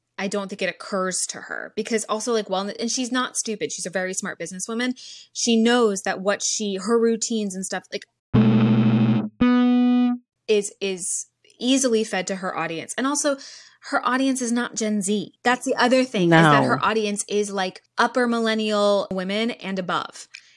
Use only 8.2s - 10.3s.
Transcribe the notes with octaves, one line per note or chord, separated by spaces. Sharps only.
B2 G#3 A3
B3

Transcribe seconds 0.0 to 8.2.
i don't think it occurs to her because also like wellness and she's not stupid she's a very smart businesswoman she knows that what she her routines and stuff like